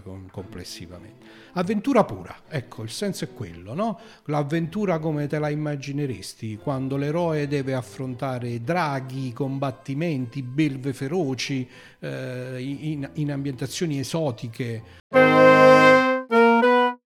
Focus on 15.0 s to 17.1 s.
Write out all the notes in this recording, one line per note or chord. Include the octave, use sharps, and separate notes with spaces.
G#2 D#3 G#3 C4 C5
A#3 A#4
B3 B4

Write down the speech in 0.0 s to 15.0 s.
con, complessivamente. Avventura pura, ecco, il senso è quello, no? L'avventura come te la immagineresti, quando l'eroe deve affrontare draghi, combattimenti, belve feroci, eh, in, in, ambientazioni esotiche,